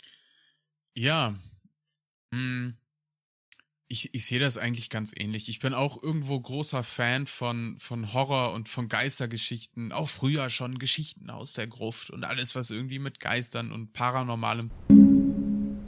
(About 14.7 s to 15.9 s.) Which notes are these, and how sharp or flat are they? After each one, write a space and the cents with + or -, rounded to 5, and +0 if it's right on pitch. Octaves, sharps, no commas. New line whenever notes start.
G#3 +0 C#4 -10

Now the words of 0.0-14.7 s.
Ja. Hm. Ich, ich sehe das eigentlich ganz ähnlich. Ich bin auch irgendwo großer Fan von, von Horror und von Geistergeschichten. Auch früher schon Geschichten aus der Gruft und alles, was irgendwie mit Geistern und Paranormalem